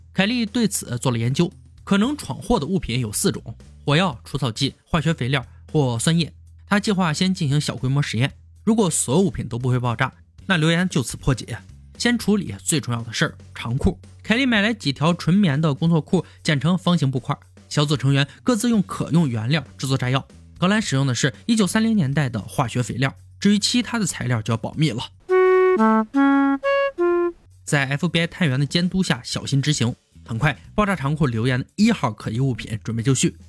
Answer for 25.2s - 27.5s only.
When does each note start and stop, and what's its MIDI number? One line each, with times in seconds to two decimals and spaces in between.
25.29 25.75 66
25.78 26.00 57
26.14 26.55 61
26.63 26.87 73
26.98 27.27 65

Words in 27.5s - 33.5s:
在 FBI 探员的监督下，小心执行。很快，爆炸长裤留言的一号可疑物品准备就绪。